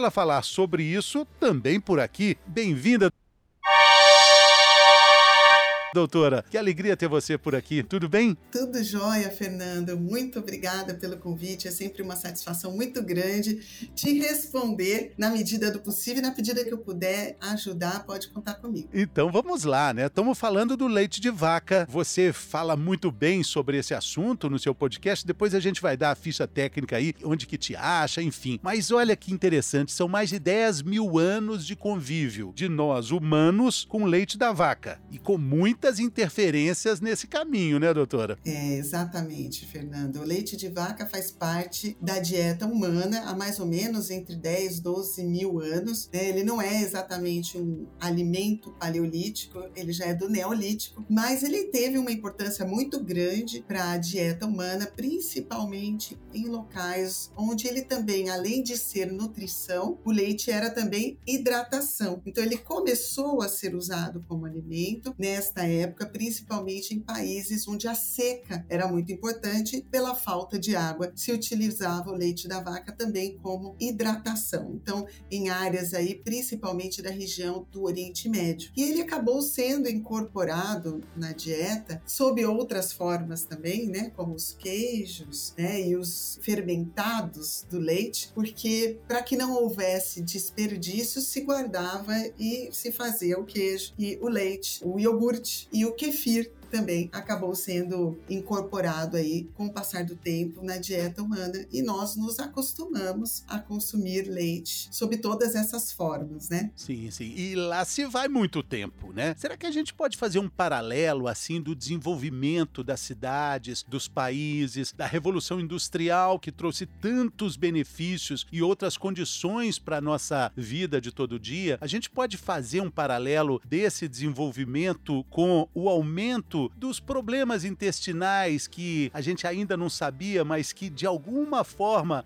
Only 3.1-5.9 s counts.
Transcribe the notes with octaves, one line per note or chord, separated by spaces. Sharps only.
D5 G5 A#5 C#6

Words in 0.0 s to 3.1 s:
ela falar sobre isso também por aqui. Bem-vinda,